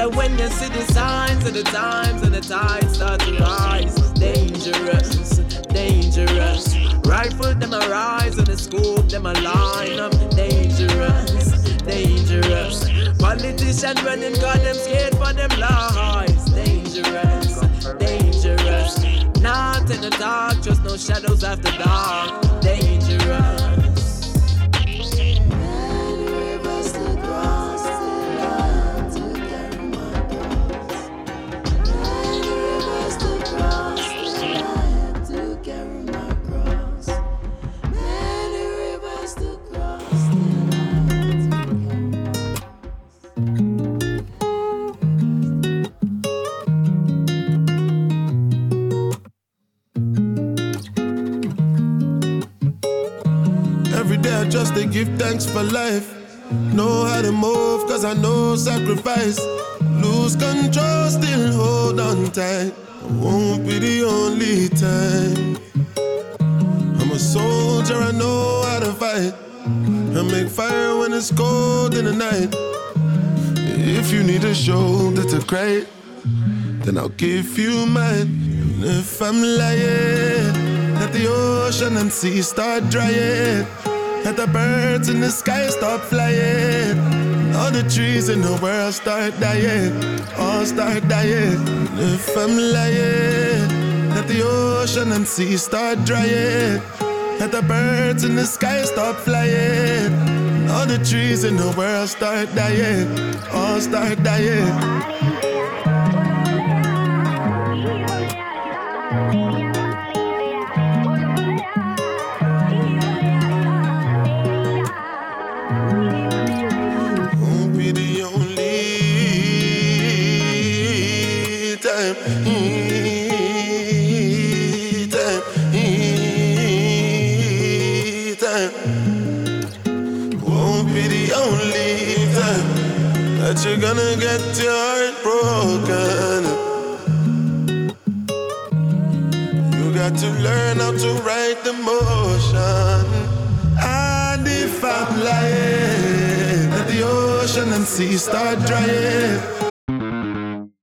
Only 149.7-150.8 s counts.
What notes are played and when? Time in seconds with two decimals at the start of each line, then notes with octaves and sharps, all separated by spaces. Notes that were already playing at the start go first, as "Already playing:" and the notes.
149.89 C3
150.00 A2
150.11 A#2
150.23 G#2
150.34 G#2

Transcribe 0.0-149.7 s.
So when you see the signs of the times and the tides start to rise, dangerous, dangerous. Rifle them a rise and the scope them a line up, dangerous, dangerous. Politicians running, got them scared for them lives, dangerous, dangerous. Not in the dark, just no shadows after dark, dangerous. Sacrifice. Lose control, still hold on tight. Won't be the only time. I'm a soldier, I know how to fight. I make fire when it's cold in the night. If you need a shoulder to cry, then I'll give you mine. And if I'm lying, let the ocean and sea start drying. Let the birds in the sky stop flying. All the trees in the world start dying. All start dying. And if I'm lying, let the ocean and sea start drying. Let the birds in the sky stop flying. All the trees in the world start dying. All start dying. Time. Won't be the only time that you're gonna get your heart broken. You got to learn how to write the motion. And if I'm lying, let the ocean and sea start drying.